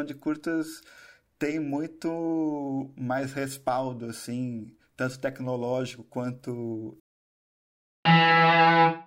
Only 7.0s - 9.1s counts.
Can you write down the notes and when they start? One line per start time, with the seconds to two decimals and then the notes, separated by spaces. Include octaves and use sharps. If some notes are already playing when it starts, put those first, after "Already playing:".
8.06 E3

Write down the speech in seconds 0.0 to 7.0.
de curtas tem muito mais respaldo, assim, tanto tecnológico quanto